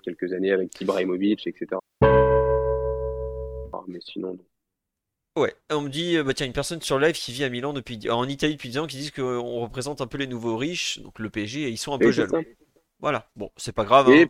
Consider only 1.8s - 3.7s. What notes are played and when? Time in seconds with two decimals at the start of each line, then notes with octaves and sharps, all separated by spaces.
2.01 C2 A4 C#5 B5 G6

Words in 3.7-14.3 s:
Mais sinon. Ouais, on me dit, euh, bah tiens, une personne sur live qui vit à Milan depuis, en Italie depuis 10 ans qui disent qu'on représente un peu les nouveaux riches, donc le PSG, et ils sont un peu jaloux. Voilà, bon, c'est pas grave. Oui, hein.